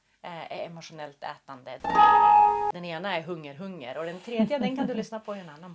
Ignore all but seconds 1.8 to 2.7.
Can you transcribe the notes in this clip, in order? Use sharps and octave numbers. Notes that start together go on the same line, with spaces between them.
A5
A#5
G#4